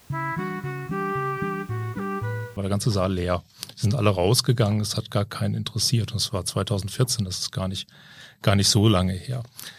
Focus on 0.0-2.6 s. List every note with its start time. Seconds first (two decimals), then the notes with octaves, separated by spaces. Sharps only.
0.10 C#3 E4
0.36 E3 G3 D4 F#4
0.63 C#3 F#4
0.89 E3 G3 D4 G4
1.15 C#3
1.42 E3 G3 D4
1.68 A2 F#4
1.94 G3 D4 G4 B4
2.21 A2 B4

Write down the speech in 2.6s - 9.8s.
war der ganze Saal leer. Die sind alle rausgegangen, es hat gar keinen interessiert. Und es war 2014, das ist gar nicht, gar nicht so lange her.